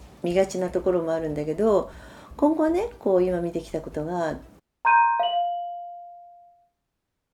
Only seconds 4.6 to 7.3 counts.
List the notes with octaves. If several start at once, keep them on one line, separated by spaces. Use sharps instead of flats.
A#5 C6 G6 D#7
F5 F#7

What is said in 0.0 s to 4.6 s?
見がちなところもあるんだけど今後はねこう今見てきたことが